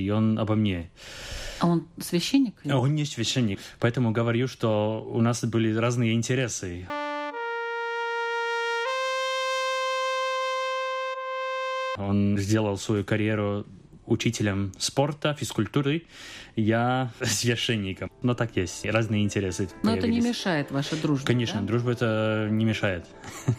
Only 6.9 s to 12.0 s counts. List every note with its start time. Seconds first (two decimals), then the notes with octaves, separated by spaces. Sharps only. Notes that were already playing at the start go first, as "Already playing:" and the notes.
Already playing: D4
7.33 A#4
8.86 C5
11.16 C5